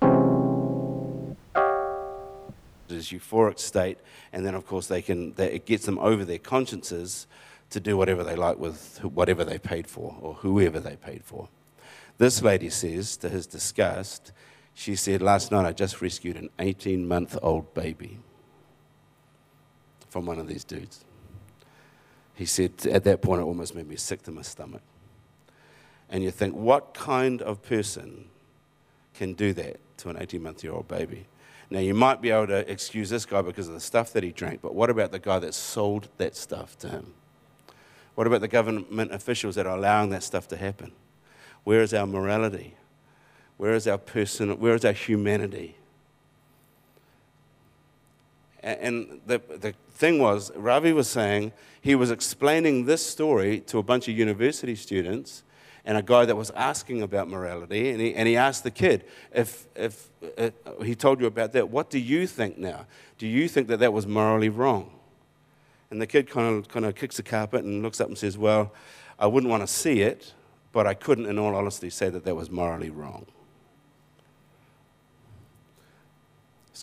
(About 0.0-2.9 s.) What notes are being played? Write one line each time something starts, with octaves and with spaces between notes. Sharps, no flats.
C3 E3 F#3 G#3 C4 C#4
G4 C#5 D#5 F5 F#5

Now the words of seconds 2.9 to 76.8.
this euphoric state, and then, of course, they can, they, it gets them over their consciences to do whatever they like with whatever they paid for or whoever they paid for. This lady says, to his disgust, she said, Last night I just rescued an 18 month old baby from one of these dudes. He said, At that point, it almost made me sick to my stomach. And you think, what kind of person can do that to an 18 month year old baby? Now, you might be able to excuse this guy because of the stuff that he drank, but what about the guy that sold that stuff to him? What about the government officials that are allowing that stuff to happen? Where is our morality? Where is our person? Where is our humanity? And the, the thing was, Ravi was saying he was explaining this story to a bunch of university students and a guy that was asking about morality. And he, and he asked the kid, if, if uh, he told you about that, what do you think now? Do you think that that was morally wrong? And the kid kind of, kind of kicks the carpet and looks up and says, Well, I wouldn't want to see it, but I couldn't, in all honesty, say that that was morally wrong. This